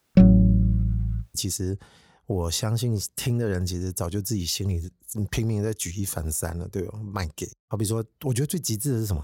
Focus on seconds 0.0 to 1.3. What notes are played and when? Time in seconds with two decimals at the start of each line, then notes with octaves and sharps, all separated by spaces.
0.17 A1 F#3